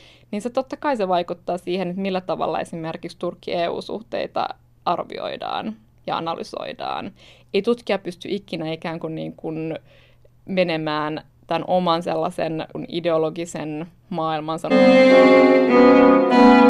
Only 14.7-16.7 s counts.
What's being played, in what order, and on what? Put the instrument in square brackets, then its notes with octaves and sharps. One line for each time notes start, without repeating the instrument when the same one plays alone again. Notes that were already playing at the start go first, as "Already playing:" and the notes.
Already playing: [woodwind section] D3 G3 B3 [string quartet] C4
[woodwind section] F3 G#3 C#4 F#4
[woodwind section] F3 G#3 C#4 F#4 [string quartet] B3
[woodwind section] E3 A3 C#4 [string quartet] B3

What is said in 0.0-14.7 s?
niin se totta kai se vaikuttaa siihen, että millä tavalla esimerkiksi Turkki-EU-suhteita arvioidaan ja analysoidaan. Ei tutkija pysty ikinä ikään kuin, niin kuin menemään tämän oman sellaisen ideologisen maailmansa